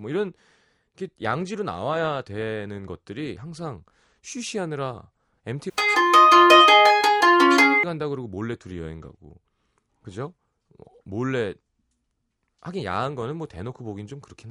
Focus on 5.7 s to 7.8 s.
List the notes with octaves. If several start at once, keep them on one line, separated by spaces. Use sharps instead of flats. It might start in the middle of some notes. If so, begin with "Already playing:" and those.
G#4
F4
D#5
F4
D#5
G#4
G#5
G#4
F4
C#4
G#4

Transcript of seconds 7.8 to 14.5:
간다 그러고 몰래 둘이 여행 가고. 그죠? 몰래 하긴 야한 거는 뭐 대놓고 보긴 좀 그렇긴